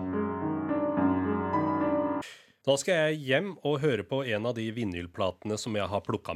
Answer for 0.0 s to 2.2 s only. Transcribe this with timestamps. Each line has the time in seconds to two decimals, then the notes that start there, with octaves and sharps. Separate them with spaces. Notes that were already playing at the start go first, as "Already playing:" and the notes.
Already playing: F#2
0.13 G#3
0.42 D#3
0.69 D4
0.97 F#2
1.25 G#3
1.53 D#3 B5
1.80 D4